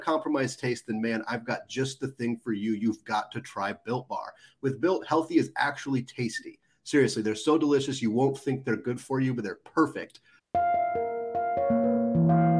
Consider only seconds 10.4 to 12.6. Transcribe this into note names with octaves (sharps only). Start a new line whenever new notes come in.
F5
E5
A#4
F5
C#5
A#3
B4
E3
F5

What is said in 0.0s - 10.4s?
compromise taste, then man, I've got just the thing for you. You've got to try Built Bar. With Built, healthy is actually tasty. Seriously, they're so delicious, you won't think they're good for you, but they're perfect